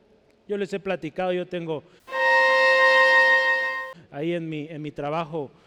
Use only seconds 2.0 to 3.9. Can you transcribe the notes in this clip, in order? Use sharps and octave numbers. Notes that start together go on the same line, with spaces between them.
C5 A#5